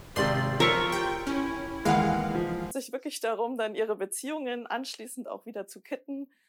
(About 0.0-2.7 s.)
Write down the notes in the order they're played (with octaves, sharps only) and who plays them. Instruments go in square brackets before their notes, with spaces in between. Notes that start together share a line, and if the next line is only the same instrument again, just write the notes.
[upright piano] G#1 C3 [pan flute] D5 [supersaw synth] C6
[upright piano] F3 E6 B6 [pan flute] F4 [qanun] A#4 C#5 C#6
[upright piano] G4 [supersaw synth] G5
[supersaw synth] C#4 [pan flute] E4
[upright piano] D#2 E3 F#5 [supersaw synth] G#3 F5
[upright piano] F3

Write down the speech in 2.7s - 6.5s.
sich wirklich darum, dann ihre Beziehungen anschließend auch wieder zu kitten